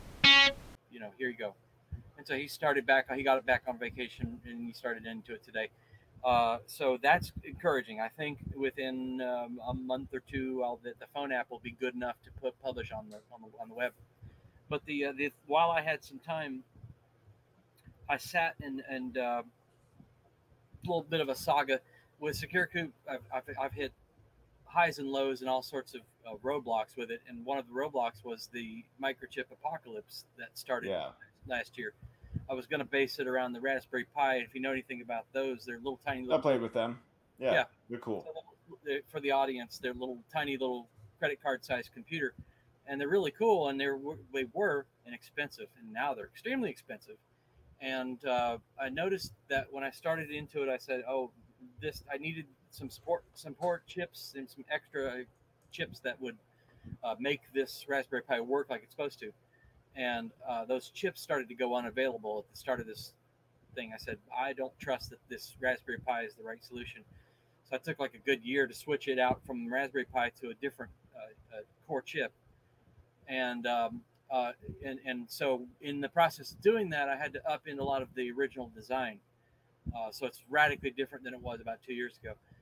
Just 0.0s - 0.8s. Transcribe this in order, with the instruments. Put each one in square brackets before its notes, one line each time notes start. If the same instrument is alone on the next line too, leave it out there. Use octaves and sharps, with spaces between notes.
[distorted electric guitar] C#4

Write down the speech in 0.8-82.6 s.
you know, here you go." And so he started back. He got it back on vacation, and he started into it today. Uh, so that's encouraging. I think within um, a month or two, I'll, the, the phone app will be good enough to put publish on the on the, on the web. But the, uh, the while I had some time, I sat and and uh, a little bit of a saga with Secure Coop. I've, I've, I've hit highs and lows and all sorts of uh, roadblocks with it, and one of the roadblocks was the microchip apocalypse that started Yeah. last year. I was going to base it around the Raspberry Pi. If you know anything about those, they're little tiny I little played with them. Yeah, Yeah. they're cool. they're- for the audience. They're little tiny little credit card sized computer, and they're really cool. And they're they were inexpensive, and now they're extremely expensive. And uh, I noticed that when I started into it, I said, "Oh, this I needed some support support chips and some extra chips that would uh, make this Raspberry Pi work like it's supposed to." And uh, those chips started to go unavailable at the start of this thing. I said, "I don't trust that this Raspberry Pi is the right solution." So I took like a good year to switch it out from Raspberry Pi to a different uh, uh, core chip, and um, uh, and and so in the process of doing that, I had to up in a lot of the original design. Uh, so it's radically different than it was about two years ago.